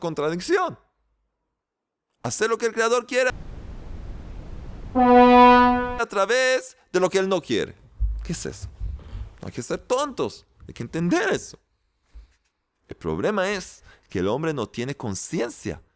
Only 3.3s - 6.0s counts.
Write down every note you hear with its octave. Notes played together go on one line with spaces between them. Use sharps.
B3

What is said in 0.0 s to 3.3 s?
contradicción. Hacer lo que el Creador quiere